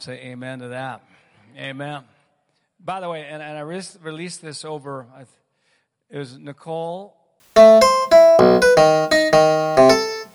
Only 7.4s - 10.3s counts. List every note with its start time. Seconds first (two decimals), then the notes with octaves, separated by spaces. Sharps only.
7.56 A3
7.82 C5
8.12 E4
8.39 B1
8.62 B4
8.77 D#3
9.12 D#4
9.33 D#3
9.77 C3
9.89 A4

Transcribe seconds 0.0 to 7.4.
say amen to that. Amen. By the way, and, and I re- released this over, it was Nicole